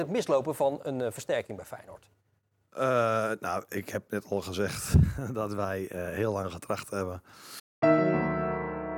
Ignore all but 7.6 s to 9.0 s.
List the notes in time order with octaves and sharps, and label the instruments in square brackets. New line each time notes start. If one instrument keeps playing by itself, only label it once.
[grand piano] D#3 E5
F#3
D2